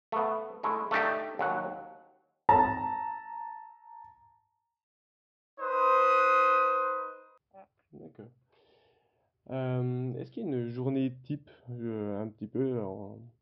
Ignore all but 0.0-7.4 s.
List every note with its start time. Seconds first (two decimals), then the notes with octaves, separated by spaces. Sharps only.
0.12 A3 B3
0.63 G#3 A3 E4
0.91 A3 D4 D#4 G4
1.39 D#2 F#3 F#5
2.49 A5 A#5
5.60 D#4 B4 C5 D#6